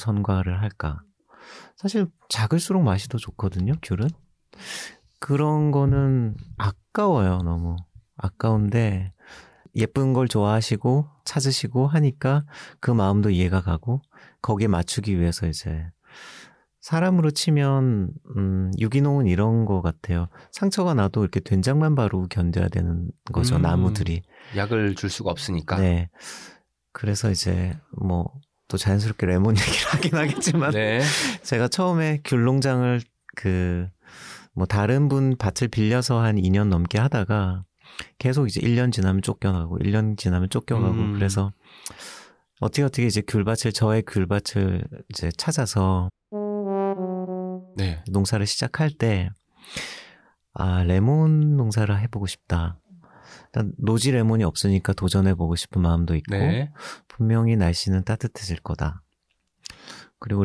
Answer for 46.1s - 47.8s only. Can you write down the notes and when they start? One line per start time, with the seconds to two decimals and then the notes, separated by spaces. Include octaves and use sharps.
46.33 G#3
46.64 G3
46.96 F#3
47.27 F#3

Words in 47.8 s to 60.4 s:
네. 농사를 시작할 때 아, 레몬 농사를 해보고 싶다. 일단 노지 레몬이 없으니까 도전해보고 싶은 마음도 있고 네. 분명히 날씨는 따뜻해질 거다. 그리고